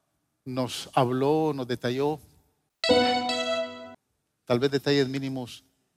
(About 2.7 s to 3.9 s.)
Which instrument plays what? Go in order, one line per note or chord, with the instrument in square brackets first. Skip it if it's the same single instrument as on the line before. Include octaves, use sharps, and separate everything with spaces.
[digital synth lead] E5
[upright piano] B3 B4 [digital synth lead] F#5
[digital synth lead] E5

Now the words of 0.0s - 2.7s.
nos habló, nos detalló